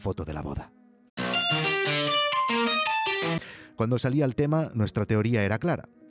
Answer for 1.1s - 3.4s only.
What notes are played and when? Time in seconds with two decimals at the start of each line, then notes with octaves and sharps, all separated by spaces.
1.19 B1
1.35 F5
1.52 D#3
1.65 G4
1.87 D3
2.08 D5
2.33 C6
2.49 A#3
2.67 D#5
2.87 A5
3.07 G4
3.22 E3